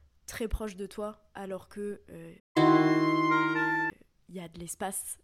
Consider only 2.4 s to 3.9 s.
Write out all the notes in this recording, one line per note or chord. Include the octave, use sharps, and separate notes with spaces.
D#3 E4 F#4 C6
A#4
A5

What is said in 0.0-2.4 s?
très proche de toi alors que